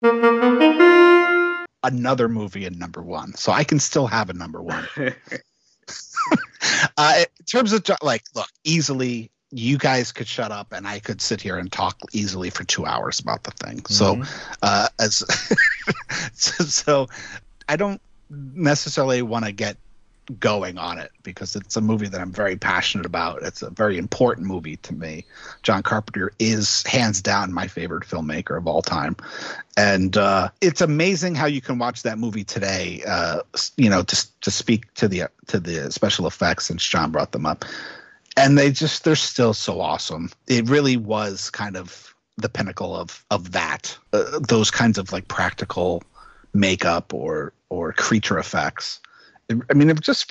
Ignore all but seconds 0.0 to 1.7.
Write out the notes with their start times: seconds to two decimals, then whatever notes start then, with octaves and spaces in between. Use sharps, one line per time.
0.03 A#3
0.22 A#3
0.41 B3
0.60 D#4
0.79 F4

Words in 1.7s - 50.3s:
another movie in number one, so I can still have a number one. uh, in terms of like, look, easily you guys could shut up and I could sit here and talk easily for two hours about the thing. Mm-hmm. So, uh, as so, so, I don't necessarily want to get going on it because it's a movie that I'm very passionate about. It's a very important movie to me. John Carpenter is hands down my favorite filmmaker of all time, and uh, it's amazing how you can watch that movie today. Uh, you know, to to speak to the to the special effects since John brought them up, and they just they're still so awesome. It really was kind of the pinnacle of of that. Uh, those kinds of like practical makeup or or creature effects I mean, it just